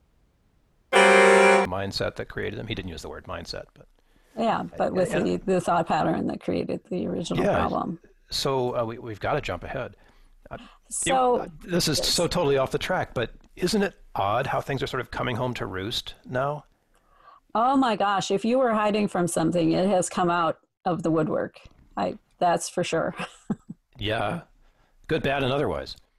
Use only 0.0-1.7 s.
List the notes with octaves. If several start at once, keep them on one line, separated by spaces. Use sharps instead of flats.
F#3 G3 A#3 C4 G4 A#4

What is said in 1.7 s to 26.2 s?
mindset that created them. He didn't use the word mindset, but yeah, but with and, the, the, thought pattern that created the original yeah, problem. So uh, we, we've got to jump ahead. Uh, so uh, this is so totally off the track, but isn't it odd how things are sort of coming home to roost now? Oh my gosh! If you were hiding from something, it has come out of the woodwork. I that's for sure. yeah, good, bad, and otherwise.